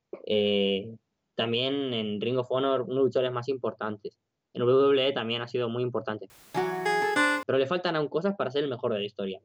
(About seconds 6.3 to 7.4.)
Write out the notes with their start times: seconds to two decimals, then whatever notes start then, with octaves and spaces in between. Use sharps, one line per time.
6.54 E3 F#3 F#4
6.85 G#4
7.02 A4
7.16 D4 C5